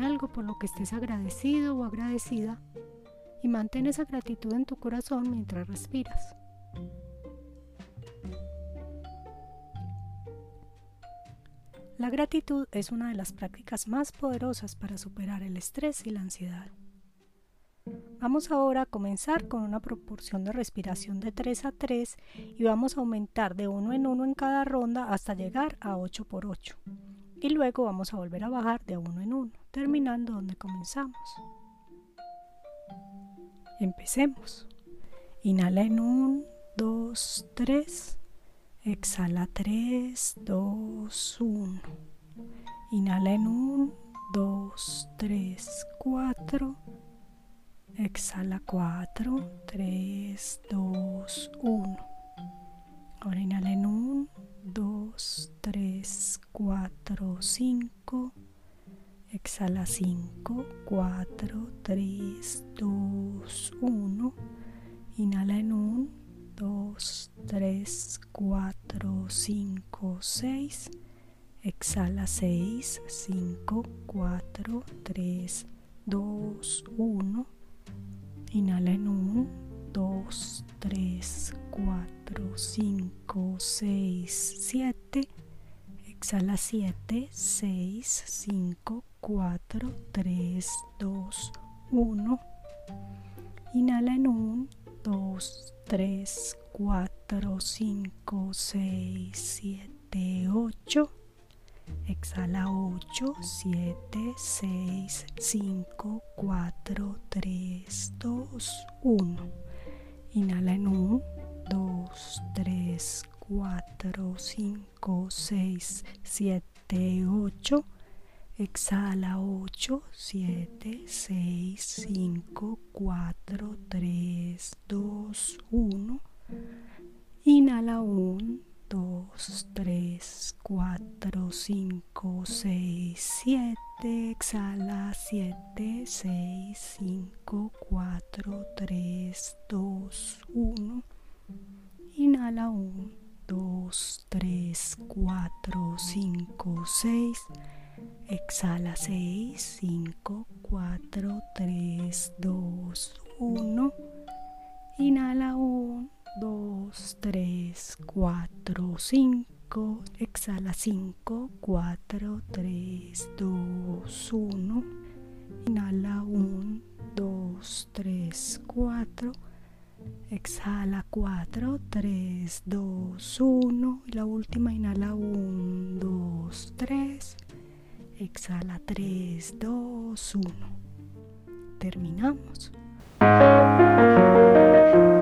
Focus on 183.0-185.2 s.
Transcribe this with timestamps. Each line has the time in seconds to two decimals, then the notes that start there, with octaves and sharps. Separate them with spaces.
183.21 G#2
183.40 C#4
183.59 C#4
183.79 F4
183.98 A#3
184.17 F#3
184.35 A#3
184.55 D#4
184.74 D#4
184.93 F3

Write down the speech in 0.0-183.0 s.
algo por lo que estés agradecido o agradecida y mantén esa gratitud en tu corazón mientras respiras. La gratitud es una de las prácticas más poderosas para superar el estrés y la ansiedad. Vamos ahora a comenzar con una proporción de respiración de 3 a 3 y vamos a aumentar de 1 en 1 en cada ronda hasta llegar a 8 por 8. Y luego vamos a volver a bajar de 1 en 1, terminando donde comenzamos. Empecemos. Inhala en 1, 2, 3. Exhala 3, 2, 1. Inhala en 1, 2, 3, 4. Exhala 4, 3, 2, 1. Ahora inhala en 1, 2, 3, 4, 5. Exhala 5, 4, 3, 2, 1. Inhala en 1, 2, 3, 4, 5, 6. Exhala 6, 5, 4, 3, 2, 1. Inhala en 1, 2, 3, 4, 5, 6, 7. Exhala 7, 6, 5, 4, 3, 2, 1. Inhala en 1, 2, 3, 4, 5, 6, 7, 8. Exhala 8, 7, 6, 5, 4, 3, 2, 1. Inhala en 1, 2, 3, 4, 5, 6, 7, 7, 8. Exhala 8, 7, 6, 5, 4, 3, 2, 1. Inhala 1, 2, 3, 4, 5, 6, 7. Exhala 7, 6, 5, 4, 3, 2, 1. Inhala 1, 2, 3, 4, 5, 6. Exhala 6, 5, 4, 3, 2, 1. Inhala 1, 2, 3, 4, 5. Exhala 5, 4, 3, 2, 1. Inhala 1, 2, 3, 4. Exhala 4, 3, 2, 1. Y la última, inhala 1, 2, 3. Exhala 3, 2, 1. Terminamos.